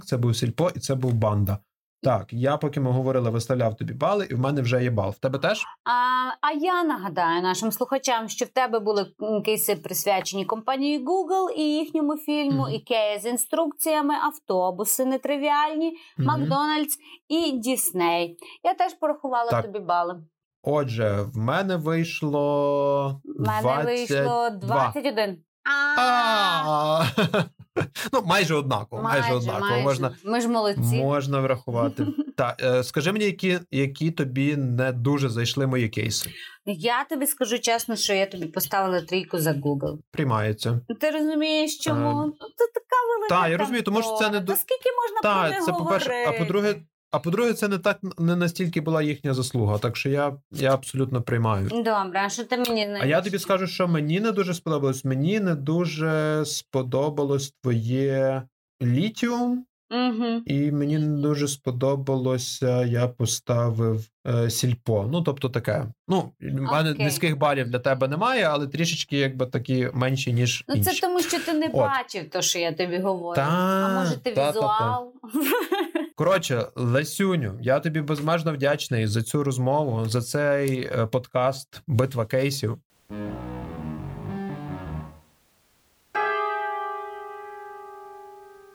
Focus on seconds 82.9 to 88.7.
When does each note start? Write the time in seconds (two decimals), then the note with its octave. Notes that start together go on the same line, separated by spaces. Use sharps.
83.10 G#2
83.26 B1
83.62 E2
83.78 D#2
83.98 F#1
84.15 G#1
84.29 G3
84.49 D3
84.68 F#2
84.85 D#2
86.15 G4 G#4 E5 G5